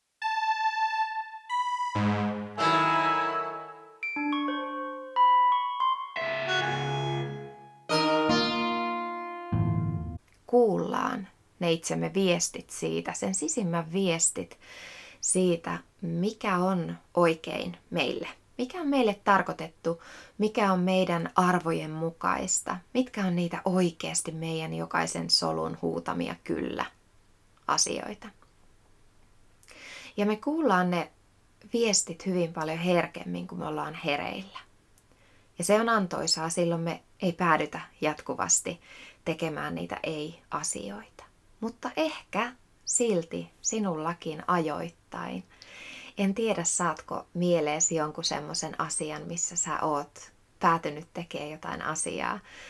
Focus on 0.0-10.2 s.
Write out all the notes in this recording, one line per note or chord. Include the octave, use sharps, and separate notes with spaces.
A5
B5
G#2
D#3 F#3 A3 E4 G#5 E6
D7
D4
C#6
C5
B5
C#6
C6
C#2 E5
F#4
G#5
D#3 A#4 D#5
A#3 F4
G1 E2 A2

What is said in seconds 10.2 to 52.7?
kuullaan ne itsemme viestit siitä, sen sisimmän viestit siitä, mikä on oikein meille. Mikä on meille tarkoitettu, mikä on meidän arvojen mukaista, mitkä on niitä oikeasti meidän jokaisen solun huutamia kyllä asioita. Ja me kuullaan ne viestit hyvin paljon herkemmin, kun me ollaan hereillä. Ja se on antoisaa, silloin me ei päädytä jatkuvasti tekemään niitä ei-asioita. Mutta ehkä silti sinullakin ajoittain. En tiedä, saatko mieleesi jonkun semmoisen asian, missä sä oot päätynyt tekemään jotain asiaa.